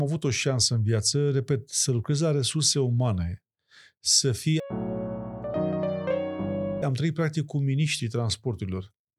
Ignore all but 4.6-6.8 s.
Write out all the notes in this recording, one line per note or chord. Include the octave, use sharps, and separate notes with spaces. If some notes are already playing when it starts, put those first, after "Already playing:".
Already playing: C#5
B1 A2 F#3 A3
D5
F#2 D#3 F#3 D#5
D#5
D5
C5
C#5
G1 G2 E3 G3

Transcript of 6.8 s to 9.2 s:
am trăit practic cu miniștrii transporturilor.